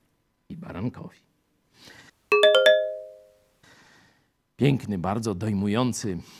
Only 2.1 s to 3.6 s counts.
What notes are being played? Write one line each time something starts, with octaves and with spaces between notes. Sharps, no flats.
G#4
D#5
C5
D#5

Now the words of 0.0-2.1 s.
i barankowi.